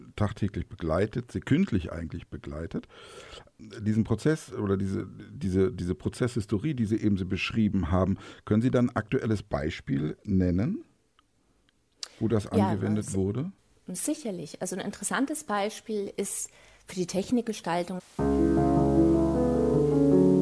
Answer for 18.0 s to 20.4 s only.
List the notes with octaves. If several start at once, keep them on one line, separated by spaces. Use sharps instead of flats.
C#2
E3
C#3
C#2
E3
E4
B3
A4
D3
C#4
F#3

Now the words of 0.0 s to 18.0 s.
tagtäglich begleitet, sekündlich eigentlich begleitet. Diesen Prozess oder diese, diese, diese Prozesshistorie, die Sie eben so beschrieben haben, können Sie dann ein aktuelles Beispiel nennen, wo das ja, angewendet das, wurde? Sicherlich. Also ein interessantes Beispiel ist für die Technikgestaltung